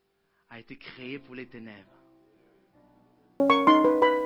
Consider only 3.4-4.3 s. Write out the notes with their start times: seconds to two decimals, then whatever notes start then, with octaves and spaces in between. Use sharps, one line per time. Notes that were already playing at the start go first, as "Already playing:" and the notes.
Already playing: C#4
3.50 A#4 C#6
3.67 D#4 C6
3.85 B4
4.02 B4 B5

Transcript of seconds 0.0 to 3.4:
a été créée pour les ténèbres.